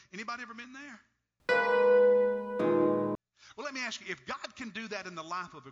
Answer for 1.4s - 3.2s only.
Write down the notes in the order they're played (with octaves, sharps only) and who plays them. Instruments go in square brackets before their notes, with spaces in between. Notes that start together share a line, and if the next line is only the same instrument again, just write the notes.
[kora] G#3 A#3 [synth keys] B4
[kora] A#2 D#3 G#3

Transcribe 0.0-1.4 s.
Anybody ever been there?